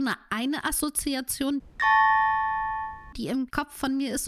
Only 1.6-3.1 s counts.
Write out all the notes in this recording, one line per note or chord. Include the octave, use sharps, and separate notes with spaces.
A5 C#6 A6 A#6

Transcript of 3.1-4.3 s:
die im Kopf von mir ist.